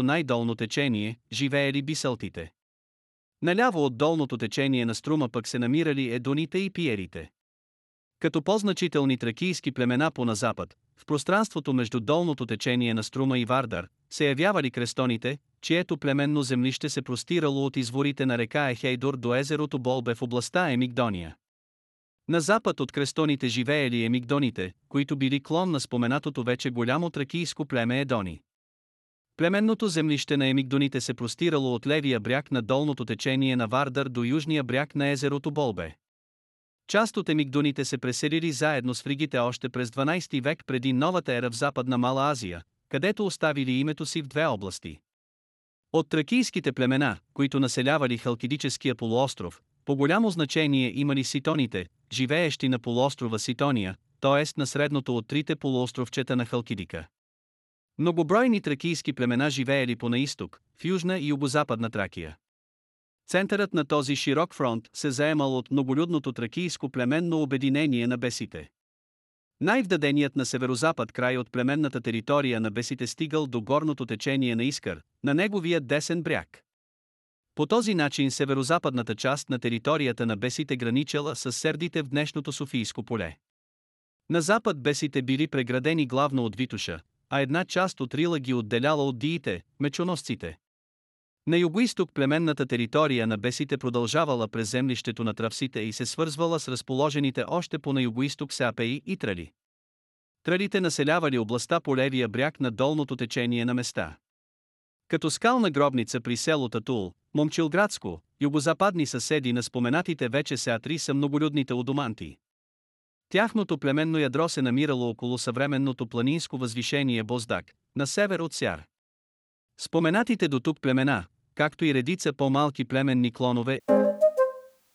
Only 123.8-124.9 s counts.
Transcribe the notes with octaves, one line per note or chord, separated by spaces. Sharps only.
G#3 C4 D5
C5
D5
D#5
C5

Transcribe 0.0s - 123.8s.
най-долно течение, живеели бисалтите. Наляво от долното течение на Струма пък се намирали едоните и пиерите. Като по-значителни тракийски племена по на запад, в пространството между долното течение на Струма и Вардар, се явявали крестоните, чието племенно землище се простирало от изворите на река Ехейдор до езерото Болбе в областта Емигдония. На запад от крестоните живеели емигдоните, които били клон на споменатото вече голямо тракийско племе Едони. Племенното землище на емигдоните се простирало от левия бряг на долното течение на Вардар до южния бряг на езерото Болбе. Част от емигдоните се преселили заедно с фригите още през 12 век преди новата ера в Западна Мала Азия, където оставили името си в две области. От тракийските племена, които населявали Халкидическия полуостров, по голямо значение имали ситоните, живеещи на полуострова Ситония, т.е. на средното от трите полуостровчета на Халкидика. Многобройни тракийски племена живеели по наисток, в южна и югозападна Тракия. Центърът на този широк фронт се заемал от многолюдното тракийско племенно обединение на бесите. Най-вдаденият на северозапад край от племенната територия на бесите стигал до горното течение на Искър, на неговия десен бряг. По този начин северозападната част на територията на бесите граничала с сердите в днешното Софийско поле. На запад бесите били преградени главно от Витуша, а една част от Рила ги отделяла от диите, мечоносците. На югоисток племенната територия на бесите продължавала през землището на травсите и се свързвала с разположените още по на югоисток Сапеи и Трали. Тралите населявали областта по левия бряг на долното течение на места. Като скална гробница при село Татул, Момчилградско, югозападни съседи на споменатите вече сеатри са многолюдните одоманти. Тяхното племенно ядро се намирало около съвременното планинско възвишение Боздак, на север от Сяр. Споменатите до тук племена, както и редица по-малки племенни клонове